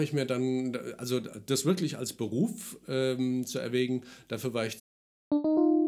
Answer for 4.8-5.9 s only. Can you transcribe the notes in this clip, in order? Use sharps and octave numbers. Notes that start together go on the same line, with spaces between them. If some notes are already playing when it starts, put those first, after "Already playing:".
D4
D#4
F4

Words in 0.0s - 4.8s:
ich mir dann, also das wirklich als Beruf ähm, zu erwägen, dafür war ich